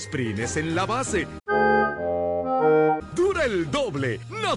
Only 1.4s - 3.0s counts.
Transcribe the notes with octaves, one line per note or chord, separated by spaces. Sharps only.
D2 G#4 G6
F2
C4
D#3 A#4